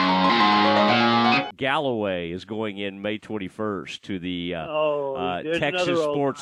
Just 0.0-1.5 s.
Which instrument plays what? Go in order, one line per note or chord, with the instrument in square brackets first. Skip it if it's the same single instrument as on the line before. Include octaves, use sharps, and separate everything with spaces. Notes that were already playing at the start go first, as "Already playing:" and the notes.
Already playing: [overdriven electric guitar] F#2 [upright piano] C6
[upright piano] A#5
C6
[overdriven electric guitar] A#2
[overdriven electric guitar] G#2 [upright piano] C6
[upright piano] C6
C#5
D#5
[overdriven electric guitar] A#2 [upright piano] F#5
[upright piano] G#5
G#5
F#5
[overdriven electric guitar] C#3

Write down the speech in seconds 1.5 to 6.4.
Galloway is going in May 21st to the uh, Oh, uh, Texas Sports.